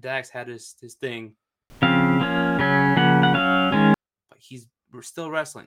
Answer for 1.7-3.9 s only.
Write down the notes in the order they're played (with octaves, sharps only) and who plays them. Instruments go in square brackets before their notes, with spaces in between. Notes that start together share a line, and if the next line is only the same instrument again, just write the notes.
[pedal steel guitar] C#3 F3 C4 F5
F3 A#3 C#4
C#3 F#3 C#4
C#3 F3 A#3 F#5
F#5
F#3 C#4 F5
D#3 G#3 C#4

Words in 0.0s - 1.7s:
Dax had his his thing,